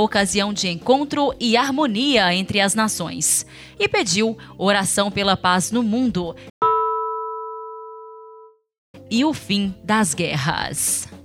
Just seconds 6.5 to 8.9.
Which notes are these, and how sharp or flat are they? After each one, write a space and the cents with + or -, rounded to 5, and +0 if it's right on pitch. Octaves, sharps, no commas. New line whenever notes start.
A4 +0 B5 +0 E6 -10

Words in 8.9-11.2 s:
e o fim das guerras.